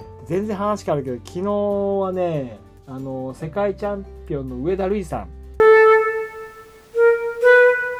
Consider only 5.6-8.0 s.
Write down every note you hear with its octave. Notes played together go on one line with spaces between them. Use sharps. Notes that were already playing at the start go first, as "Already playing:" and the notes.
Already playing: A4
A#4
B4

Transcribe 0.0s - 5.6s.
全然話変わるけど昨日はねあの世界チャンピオンの上田瑠衣さん